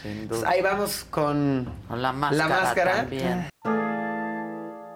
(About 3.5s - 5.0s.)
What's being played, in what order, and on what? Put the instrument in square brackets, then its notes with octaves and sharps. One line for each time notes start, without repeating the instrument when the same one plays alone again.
[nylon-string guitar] E3 A3 [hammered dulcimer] G#4 D5 F5 [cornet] A5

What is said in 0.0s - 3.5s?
Entonces, ahí vamos con, Con la máscara también.